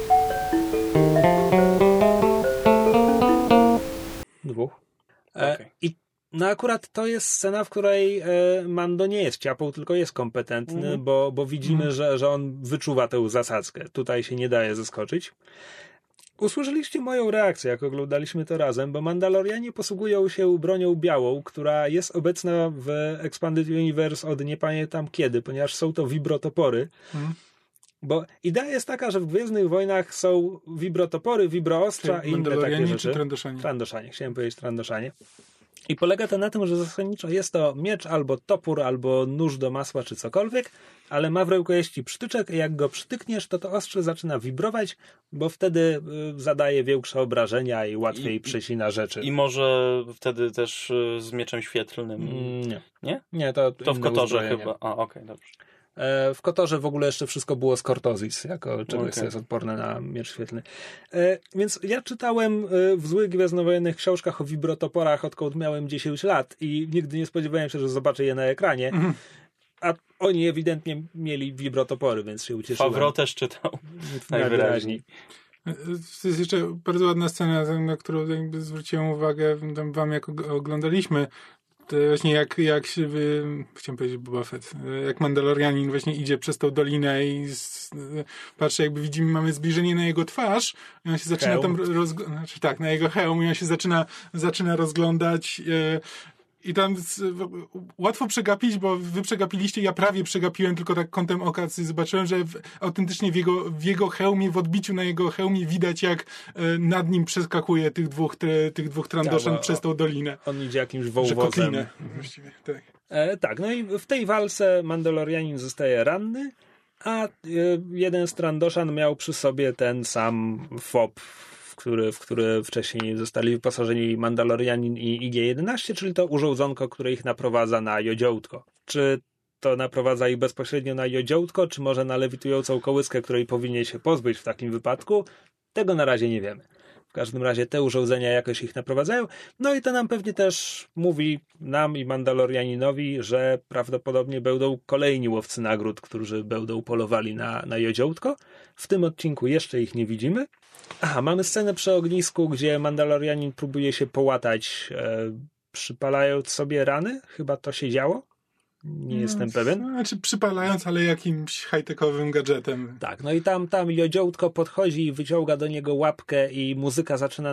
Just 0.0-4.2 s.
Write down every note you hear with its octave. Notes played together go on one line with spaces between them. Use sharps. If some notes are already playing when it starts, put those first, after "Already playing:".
Already playing: A4
F#5
C#5
E4
A4
D#3 G4
E5
F3
G4
F#3
C5
G3 G4
G#3 E5
A3 G4
C5
A3 C5
A4
A#3
C#4
B3
E4
A#3 C5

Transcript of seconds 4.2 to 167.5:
Dwóch. E, Okej. I no akurat to jest scena, w której e, Mando nie jest ciapą, tylko jest kompetentny, bo, bo widzimy, że, że on wyczuwa tę zasadzkę. Tutaj się nie daje zaskoczyć. Usłyszeliście moją reakcję, jak oglądaliśmy to razem, bo Mandalorianie posługują się bronią białą, która jest obecna w Expanded Universe od nie pamiętam kiedy, ponieważ są to wibrotopory. Bo idea jest taka, że w Gwiezdnych Wojnach są wibrotopory, wibroostrza i inne takie Mandalorianie rzeczy. czy Trandoszanie? Trandoszanie, chciałem powiedzieć Trandoszanie. I polega to na tym, że zasadniczo jest to miecz albo topór, albo nóż do masła, czy cokolwiek, ale ma w rękojeści psztyczek i jak go przytykniesz, to to ostrze zaczyna wibrować, bo wtedy y, zadaje większe obrażenia i łatwiej I- przecina rzeczy. I może wtedy też y, z mieczem świetlnym. Mm, nie. Nie? Nie, to, To w Kotorze uzbrojenie. chyba. A, okej, dobrze. E, W Kotorze w ogóle jeszcze wszystko było z Cortozis, jako czegoś, Okej. co jest odporne na miecz świetlny. E, Więc ja czytałem e, w złych gwiezdnowojennych książkach o wibrotoporach, odkąd miałem 10 lat i nigdy nie spodziewałem się, że zobaczę je na ekranie. A oni ewidentnie mieli wibrotopory, więc się ucieszyłem. Favro też czytał. najwyraźniej. To jest jeszcze bardzo ładna scena, na którą jakby zwróciłem uwagę wam, jak og- oglądaliśmy. To właśnie jak, jak się, wy, chciałem powiedzieć Boba Fett, jak Mandalorianin właśnie idzie przez tą dolinę i z, patrzę, jakby widzimy, mamy zbliżenie na jego twarz i on się zaczyna Hełm. tam rozg- znaczy tak, na jego hełm i on się zaczyna, zaczyna rozglądać e, i tam z, w- łatwo przegapić, bo wy przegapiliście, ja prawie przegapiłem, tylko tak kątem oka zobaczyłem, że w, autentycznie w jego, w jego hełmie, w odbiciu na jego hełmie widać, jak e, nad nim przeskakuje tych dwóch, tre, tych dwóch trandoszan przez tą dolinę. On idzie jakimś wołwozem. kotlinę właściwie, tak. E, tak, no i w tej walce Mandalorianin zostaje ranny, a e, jeden z Trandoszan miał przy sobie ten sam FOB, który, w który wcześniej zostali wyposażeni Mandalorianin i IG-11, czyli to urządzonko, które ich naprowadza na jodziołtko. Czy to naprowadza ich bezpośrednio na jodziołtko, czy może na lewitującą kołyskę, której powinien się pozbyć w takim wypadku? Tego na razie nie wiemy. W każdym razie te urządzenia jakoś ich naprowadzają. No i to nam pewnie też mówi nam i Mandalorianinowi, że prawdopodobnie będą kolejni łowcy nagród, którzy będą polowali na, na jodziołtko. W tym odcinku jeszcze ich nie widzimy. Aha, mamy scenę przy ognisku, gdzie Mandalorianin próbuje się połatać, e, przypalając sobie rany. Chyba to się działo. Nie jestem pewien. Znaczy przypalając, ale jakimś high-techowym gadżetem. Tak, no i tam, tam Jodziołtko podchodzi i wyciąga do niego łapkę i muzyka zaczyna